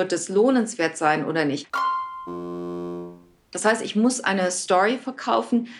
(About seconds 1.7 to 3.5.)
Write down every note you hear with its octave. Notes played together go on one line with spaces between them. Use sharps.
C6 C#6 F6
F2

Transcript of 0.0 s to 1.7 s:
Wird es lohnenswert sein oder nicht?